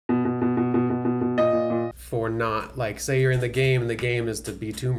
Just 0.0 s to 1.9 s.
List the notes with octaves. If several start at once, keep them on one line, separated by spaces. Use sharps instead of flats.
B2
B2
B2
B2
B2
B2
B2
B2
A#2 D#5
A#2
A#2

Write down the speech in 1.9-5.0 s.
for not like say you're in the game and the game is to be Tomb